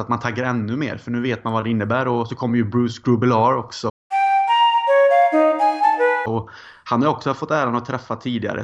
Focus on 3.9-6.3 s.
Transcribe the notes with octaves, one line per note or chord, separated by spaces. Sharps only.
G5
A#5
C#5
F5
D#4
G#5
A5
B4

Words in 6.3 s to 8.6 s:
Och han har också fått äran att träffa tidigare.